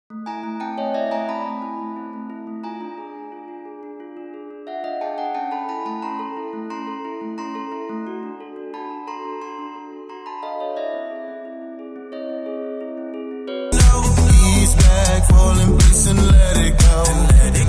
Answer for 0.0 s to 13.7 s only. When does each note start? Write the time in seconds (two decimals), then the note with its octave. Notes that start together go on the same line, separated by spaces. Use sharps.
0.10 A3
0.26 E4 G#5 A#5
0.43 A3
0.60 C4 G5 A5
0.78 A3 C#5 D#5
0.94 E4 D5 E5
1.11 A3 G#5 A#5
1.29 C4 A5 B5
1.46 A3
1.62 E4
1.79 A3
1.96 C4
2.13 A3
2.30 E4
2.47 A3
2.64 F4 G#5 A#5
2.81 D4
2.98 G#4
3.15 D4
3.32 F4
3.48 D4
3.65 G#4
3.83 D4
4.00 F4
4.17 D4
4.34 G#4
4.51 D4
4.67 F4 E5 F#5
4.84 D4 D#5 F5
5.01 G#4 G5 A5
5.18 D4 F#5 G#5
5.34 C#4 G5 A5
5.51 A4 A5 B5
5.69 E4 A5 B5
5.85 A3 A5 B5
6.02 C#4 A#5 C6
6.19 A4
6.37 E4
6.53 A3
6.70 C#4 A#5 C6
6.87 A4
7.05 E4
7.21 A3
7.38 C#4 A#5 C6
7.55 A4
7.72 E4
7.89 A3
8.07 F#4
8.23 D4
8.41 A4
8.56 D4
8.74 F#4 A5 B5
8.90 D4
9.07 A4 A#5 C6
9.25 D4
9.42 F#4 A#5 C6
9.59 D4
9.75 A4
9.92 D4
10.09 F#4 A#5 C6
10.26 D4 A5 B5
10.43 A4 D#5 F5
10.60 D4 C#5 D#5
10.76 E4 D5 E5
10.94 C4
11.10 G#4
11.28 C4
11.45 E4
11.62 C4
11.79 G#4
11.96 C4
12.12 E4 C#5 D#5
12.29 C4
12.46 G#4
12.64 C4
12.81 E4
12.98 C4
13.14 G#4
13.31 C4
13.47 F#4 B4 C#5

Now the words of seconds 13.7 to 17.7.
Ease back, fall in place and let it go.